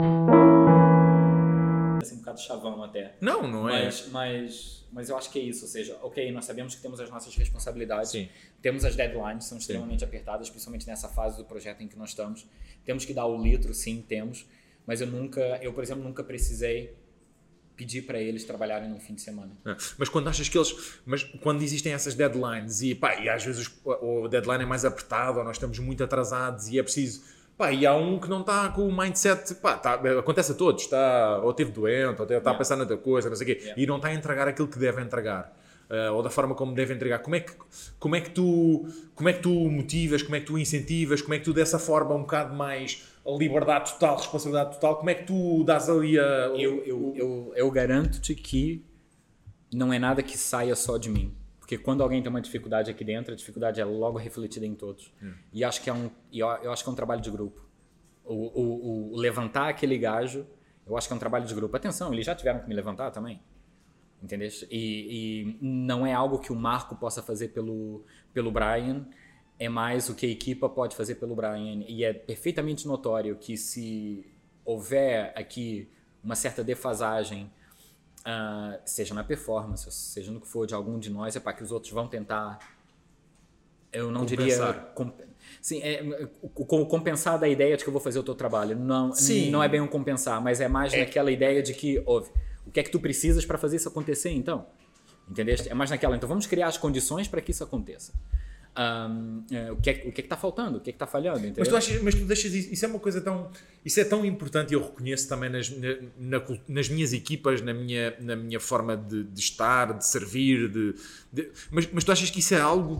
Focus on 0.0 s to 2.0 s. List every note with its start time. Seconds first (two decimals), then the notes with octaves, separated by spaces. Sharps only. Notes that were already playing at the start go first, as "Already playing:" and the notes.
Already playing: E3
0.28 A#3 C#4 E4
0.67 E3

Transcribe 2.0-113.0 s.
assim um bocado chavão até. Não, não é. Mas, mas, mas eu acho que é isso, ou seja, ok, nós sabemos que temos as nossas responsabilidades, Sim. temos as deadlines, são extremamente apertadas, principalmente nessa fase do projeto em que nós estamos. Temos que dar o litro, sim, temos, mas eu nunca, eu por exemplo, nunca precisei pedir para eles trabalharem no fim de semana. É. Mas quando achas que eles. Mas quando existem essas deadlines e, pá, e às vezes o deadline é mais apertado ou nós estamos muito atrasados e é preciso. Pá, e há um que não está com o mindset. Pá, tá, acontece a todos. Está, ou teve doente, ou está a Yeah. pensar noutra coisa, não sei o quê. Yeah. E não está a entregar aquilo que deve entregar. ah, ou da forma como deve entregar. Como é, que, como, é que tu, como é que tu motivas, como é que tu incentivas, como é que tu dessa forma um bocado mais liberdade total, responsabilidade total, como é que tu dás ali a. Eu, eu, eu, eu garanto-te que não é nada que saia só de mim. Porque quando alguém tem uma dificuldade aqui dentro, a dificuldade é logo refletida em todos. E acho que é um, eu, eu acho que é um trabalho de grupo. O, o, o levantar aquele gajo, eu acho que é um trabalho de grupo. Atenção, eles já tiveram que me levantar também. Entendeu? E, e não é algo que o Marco possa fazer pelo, pelo Brian, é mais o que a equipa pode fazer pelo Brian. E é perfeitamente notório que se houver aqui uma certa defasagem uh, seja na performance, seja no que for de algum de nós, é para que os outros vão tentar. Eu não Compensar. diria. comp- Sim, é, o, compensar da ideia de que eu vou fazer o teu trabalho. Não, Sim. não é bem um compensar, mas é mais naquela ideia de que, ouve, o que é que tu precisas para fazer isso acontecer então? Entendeste? É mais naquela, então vamos criar as condições para que isso aconteça. É, o que é, o que é que está faltando? O que é que está falhando? Entendeu? Mas tu, achas, mas tu deixas isso, isso é uma coisa tão. Isso é tão importante e eu reconheço também nas, na- na nas minhas equipas, na minha, na minha forma de, de estar, de servir. De, de- mas, mas tu achas que isso é algo